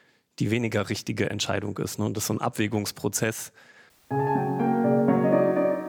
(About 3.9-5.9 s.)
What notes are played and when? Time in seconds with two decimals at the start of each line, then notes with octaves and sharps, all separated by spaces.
4.11 C#3 G#5
4.19 A5
4.27 G#5
4.35 F#3 G5
4.59 A#3 G5
4.84 C#3 D5
5.08 F#3 C#5
5.24 D#5
5.32 D#4 D5
5.56 D#4 D5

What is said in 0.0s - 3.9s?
die weniger richtige Entscheidung ist. Und das ist so ein Abwägungsprozess,